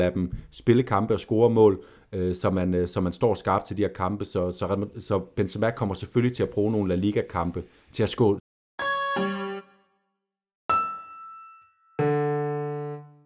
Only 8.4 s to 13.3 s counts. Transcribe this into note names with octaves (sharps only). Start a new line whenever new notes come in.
C#5 G#6
G3
E6
D3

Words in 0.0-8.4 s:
lade dem spille kampe og score mål, øh, så, man, øh, så man står skarpt til de her kampe. Så, så, så Benzema kommer selvfølgelig til at bruge nogle La Liga-kampe til at stå,